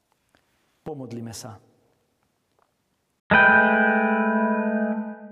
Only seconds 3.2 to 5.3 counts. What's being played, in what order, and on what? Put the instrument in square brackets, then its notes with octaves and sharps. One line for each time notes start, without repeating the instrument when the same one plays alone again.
[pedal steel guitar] G#3 A3 B4 G5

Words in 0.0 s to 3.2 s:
Pomodlime sa.